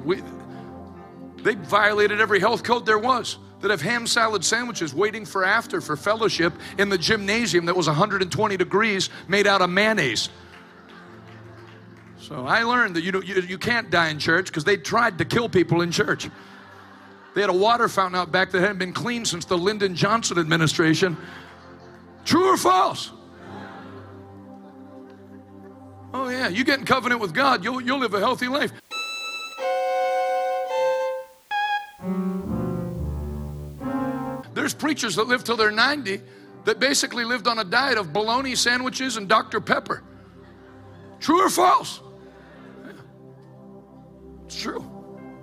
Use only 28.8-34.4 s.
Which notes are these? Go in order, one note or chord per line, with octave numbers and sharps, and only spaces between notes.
E6
C5 F#5
C5 A5
G#5
F#3 G3
D2 B2 F3
D2
C#3 A#3 C4 C#4